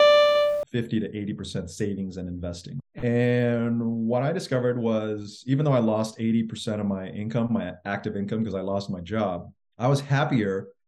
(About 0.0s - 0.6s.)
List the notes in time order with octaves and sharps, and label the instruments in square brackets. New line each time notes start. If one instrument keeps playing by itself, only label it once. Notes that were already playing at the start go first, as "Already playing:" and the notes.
Already playing: [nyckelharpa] D5